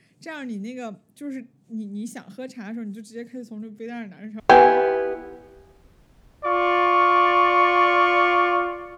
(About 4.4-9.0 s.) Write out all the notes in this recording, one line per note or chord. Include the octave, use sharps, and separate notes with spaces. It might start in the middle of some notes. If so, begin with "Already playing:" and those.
B3 E4 G4 G#5
F4 D5 C#6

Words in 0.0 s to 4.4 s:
这样你那个就是你你想喝茶的时候，你就直接可以从这个杯袋里拿着茶。